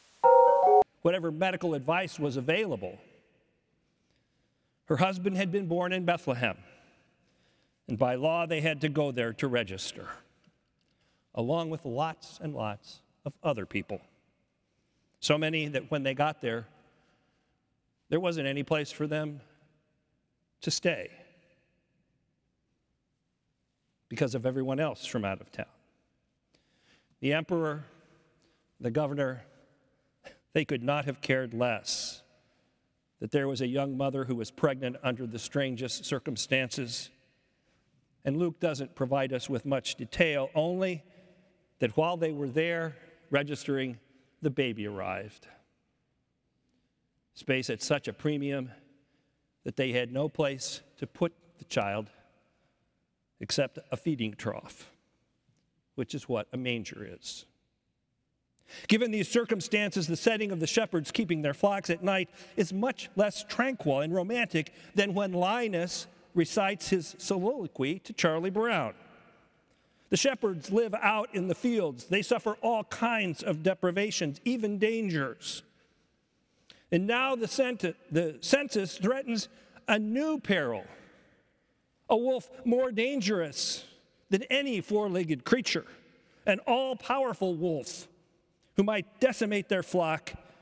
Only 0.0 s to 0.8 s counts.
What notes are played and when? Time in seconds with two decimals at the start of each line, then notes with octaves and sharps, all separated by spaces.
0.24 B4 C5 G5 A#5
0.47 C#5
0.63 G#4 F#5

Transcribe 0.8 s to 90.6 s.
whatever medical advice was available. Her husband had been born in Bethlehem. And by law, they had to go there to register, along with lots and lots of other people. So many that when they got there, there wasn't any place for them to stay because of everyone else from out of town. The emperor, the governor, they could not have cared less that there was a young mother who was pregnant under the strangest circumstances and Luke doesn't provide us with much detail, only that while they were there registering, the baby arrived. Space at such a premium that they had no place to put the child except a feeding trough, which is what a manger is. Given these circumstances, the setting of the shepherds keeping their flocks at night is much less tranquil and romantic than when Linus recites his soliloquy to Charlie Brown. The shepherds live out in the fields. They suffer all kinds of deprivations, even dangers. And now the, census threatens a new peril a wolf more dangerous than any four legged creature, an all powerful wolf who might decimate their flock